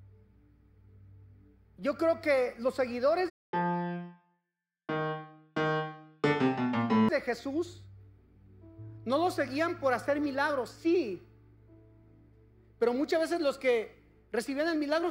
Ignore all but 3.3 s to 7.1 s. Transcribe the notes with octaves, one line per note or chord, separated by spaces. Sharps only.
F3
D#3
D#3
D3
C3
B2
A#2
A2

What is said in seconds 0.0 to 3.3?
Yo creo que los seguidores